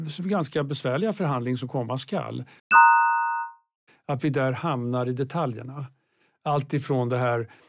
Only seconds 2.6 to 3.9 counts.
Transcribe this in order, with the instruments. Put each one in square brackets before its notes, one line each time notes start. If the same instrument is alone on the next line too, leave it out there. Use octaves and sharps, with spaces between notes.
[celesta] A#5 C6 D#6 F#6 E7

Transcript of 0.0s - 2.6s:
ganska besvärliga förhandling som komma skall,